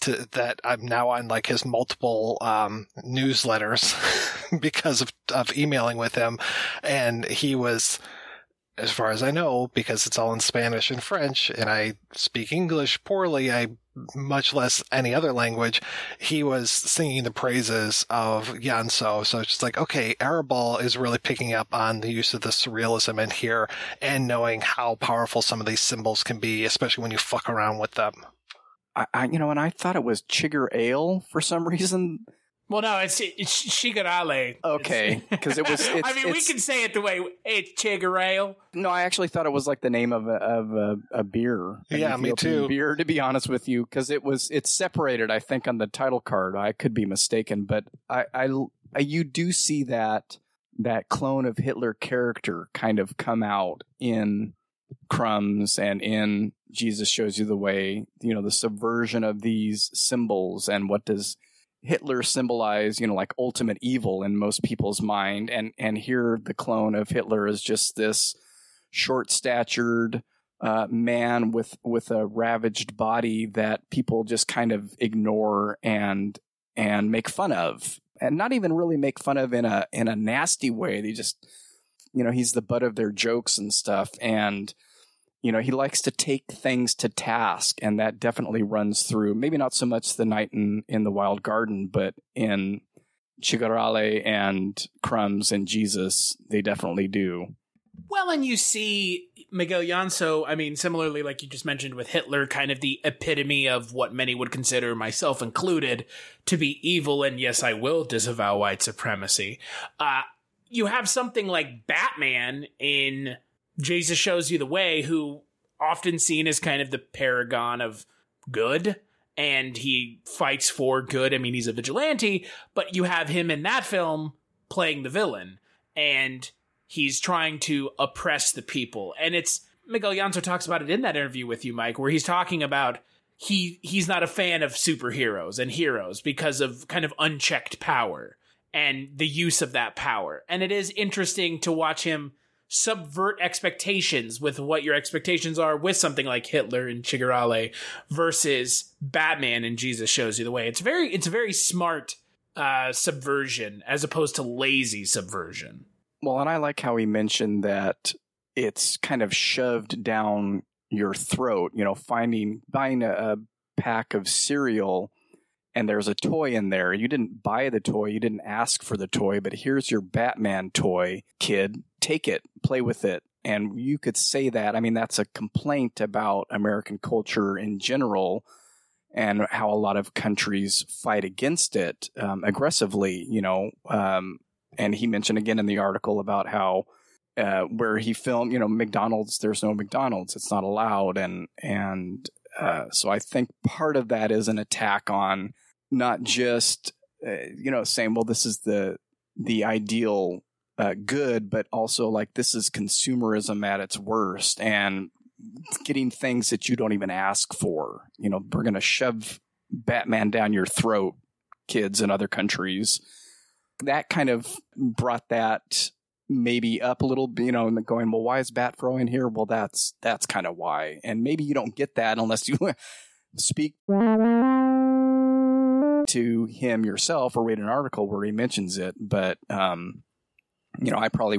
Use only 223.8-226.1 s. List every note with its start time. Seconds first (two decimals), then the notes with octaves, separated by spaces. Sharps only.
223.88 G3
224.00 A#3
224.07 A3
224.18 A3
224.24 A#3
224.42 C4
225.82 D4